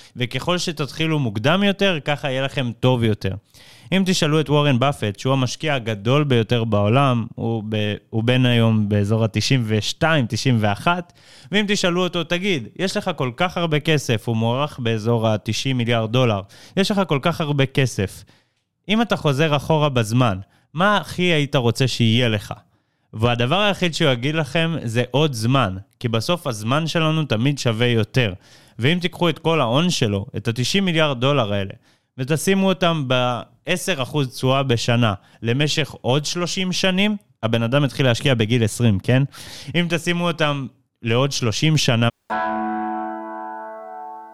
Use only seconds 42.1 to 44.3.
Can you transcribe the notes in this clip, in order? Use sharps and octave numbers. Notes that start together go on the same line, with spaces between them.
A3 E4 F#5